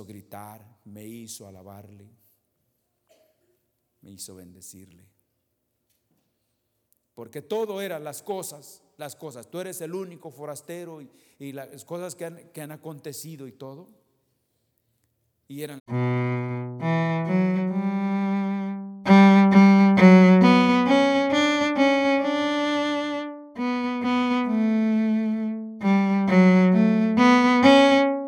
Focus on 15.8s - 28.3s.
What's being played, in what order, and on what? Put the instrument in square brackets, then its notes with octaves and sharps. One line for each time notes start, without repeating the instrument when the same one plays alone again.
[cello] B2
E3
F#3
G3
G3
G3
F#3
B3
C#4
D4
C#4
D4
B3
B3
A3
G3
F#3
A3
B3
C#4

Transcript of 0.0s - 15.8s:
gritar, me hizo alabarle, me hizo bendecirle. Porque todo eran las cosas, las cosas. Tú eres el único forastero y, las cosas que han, que han acontecido y todo. Y eran